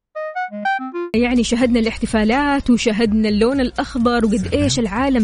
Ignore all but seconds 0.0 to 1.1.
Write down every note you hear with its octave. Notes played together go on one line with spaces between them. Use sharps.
D#5
F#5
G#3
G5
C4
F4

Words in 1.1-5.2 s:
يعني شهدنا الاحتفالات وشهدنا اللون الأخضر وقد إيش العالم